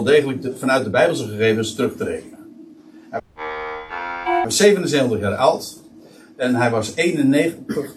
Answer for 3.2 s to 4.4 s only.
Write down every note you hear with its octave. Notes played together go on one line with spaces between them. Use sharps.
D#2
F2
E4 F4 F#5 A#5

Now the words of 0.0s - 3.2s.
degelijk vanuit de Bijbelse gegevens terug te rekenen. Hij